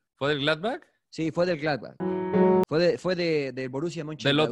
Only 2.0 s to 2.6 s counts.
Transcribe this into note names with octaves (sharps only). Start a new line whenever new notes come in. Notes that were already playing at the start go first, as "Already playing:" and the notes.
Already playing: E3 F#3
F#3 G#3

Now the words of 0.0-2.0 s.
¿Fue del Gladbach? Sí, fue del Gladbach.